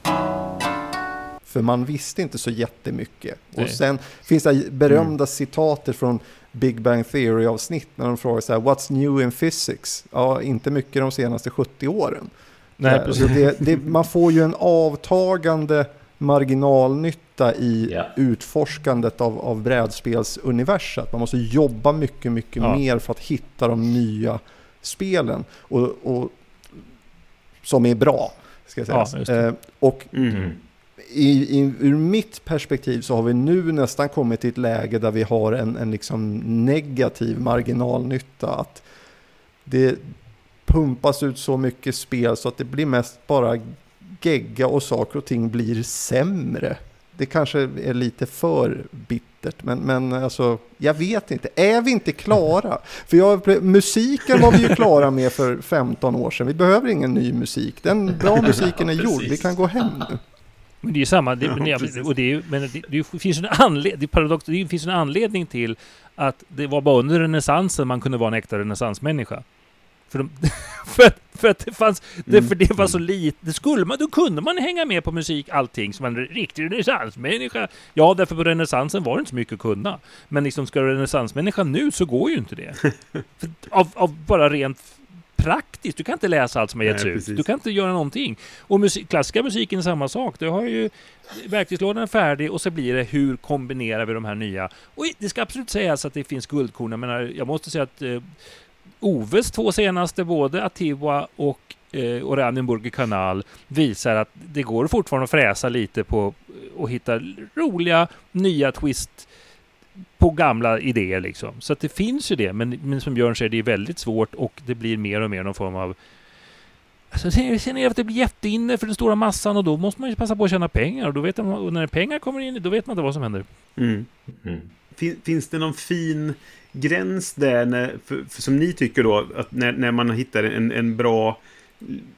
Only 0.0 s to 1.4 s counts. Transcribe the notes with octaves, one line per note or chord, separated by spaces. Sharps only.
F#2 D#3 B3 C#4 E4
D4 F4 A4 G5 A5 B5
F#4